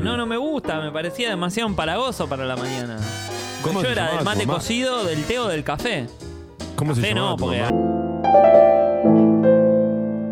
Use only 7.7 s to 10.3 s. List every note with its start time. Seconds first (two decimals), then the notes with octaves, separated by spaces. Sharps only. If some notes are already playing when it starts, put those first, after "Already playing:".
Already playing: F2 E3 A3 F5
8.24 G5
8.34 D5
8.44 E5
8.54 D5
9.03 A2 E3 A3
9.43 C5